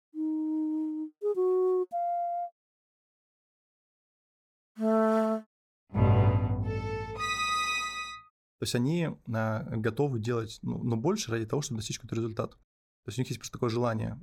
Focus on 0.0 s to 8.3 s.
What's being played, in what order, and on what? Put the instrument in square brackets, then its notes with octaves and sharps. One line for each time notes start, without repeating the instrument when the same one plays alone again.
[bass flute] D#4
G#4
F#4
F5
[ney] A3
[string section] A1 G2 B2
A4
D#6 B6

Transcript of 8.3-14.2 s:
То есть они а, готовы делать, ну, но больше ради того, чтобы достичь какой-то результат. То есть у них есть просто такое желание.